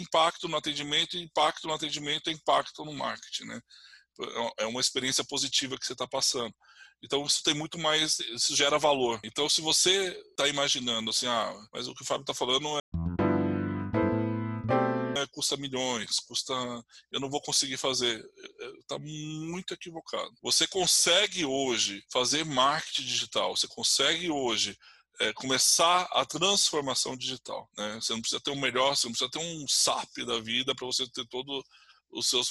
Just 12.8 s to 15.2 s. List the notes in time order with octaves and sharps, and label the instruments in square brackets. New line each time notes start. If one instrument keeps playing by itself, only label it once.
[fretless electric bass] E2
F2
[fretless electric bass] G2 [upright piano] D3 F3 B3 E4
[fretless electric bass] A2 [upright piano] B3 E4 A4 C5
[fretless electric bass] G2
A2
A2
[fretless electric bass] B2 [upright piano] A3 C4 G4 D5